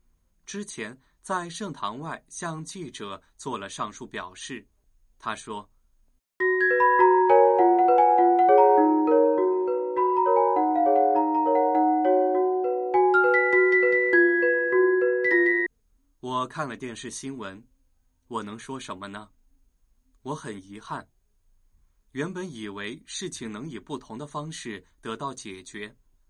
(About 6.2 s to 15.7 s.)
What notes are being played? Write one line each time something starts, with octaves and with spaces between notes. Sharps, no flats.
F#4 A#6
G#6
B4
B5
F#4 A#5
A#4 C#5 G#5
F4 F#5
F#5
B4
G#5
F4 F#5
F#5
G#4 C#5
A#5
D#4
A#4 C#5
F#4
B4
F#4 B5
A#5
A#4 C#5
G#5
D#4 F#5
F5
G#4 C#5
F#5
D#4 A#5
A#5
A#4 C#5
F#5
D#4 F#5
F#4 C#5
F#4
B4
F#4 G#5
F6
B4
B6
F#4 B6
B6
B4
B6
F4 G#6
B4
F#4
B4
B6
F4 A#6
B6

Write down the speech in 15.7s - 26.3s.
：“我看了电视新闻，我能说什么呢？我很遗憾。”原本以为事情能以不同的方式得到解决，